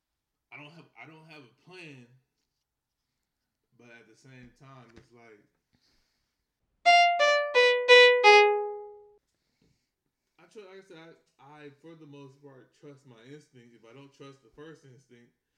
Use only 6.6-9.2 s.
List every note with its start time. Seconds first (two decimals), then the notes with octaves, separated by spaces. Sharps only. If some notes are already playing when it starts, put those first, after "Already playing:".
6.86 F5
7.20 D5
7.55 B4
7.89 B4
8.24 G#4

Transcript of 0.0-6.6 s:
I don't have I don't have a plan, but at the same time, it's like